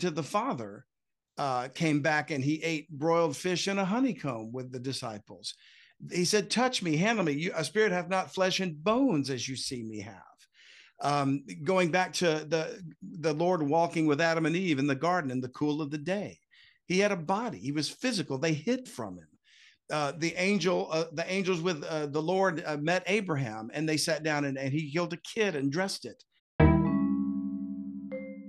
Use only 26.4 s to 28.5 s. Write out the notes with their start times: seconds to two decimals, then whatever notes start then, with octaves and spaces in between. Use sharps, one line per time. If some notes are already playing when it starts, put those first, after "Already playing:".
26.60 D#2 D#3 G3 E4
26.85 G#3 C#4
28.12 C5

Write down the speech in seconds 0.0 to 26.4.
to the Father, uh, came back and he ate broiled fish and a honeycomb with the disciples. He said, Touch me, handle me. You, a spirit hath not flesh and bones as you see me have. Um, going back to the, the Lord walking with Adam and Eve in the garden in the cool of the day, he had a body, he was physical, they hid from him uh, the angel, uh, the angels with uh, the Lord uh, met Abraham, and they sat down and, and he killed a kid and dressed it,